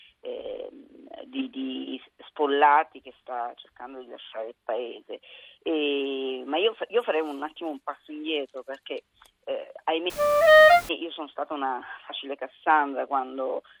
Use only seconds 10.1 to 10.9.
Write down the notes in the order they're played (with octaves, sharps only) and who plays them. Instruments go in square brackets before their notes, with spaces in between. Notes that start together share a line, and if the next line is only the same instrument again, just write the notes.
[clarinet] D5
E5
D#5
F5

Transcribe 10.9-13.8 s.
io sono stata una facile Cassandra quando